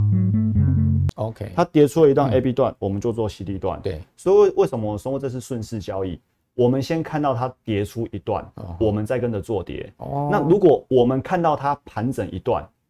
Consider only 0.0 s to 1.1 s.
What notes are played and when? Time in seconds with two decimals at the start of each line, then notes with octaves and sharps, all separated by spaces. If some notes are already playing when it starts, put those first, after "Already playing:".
Already playing: G#2
0.12 F#3
0.34 A3
0.55 F#2 C#3 G#3
0.68 C4
0.77 A3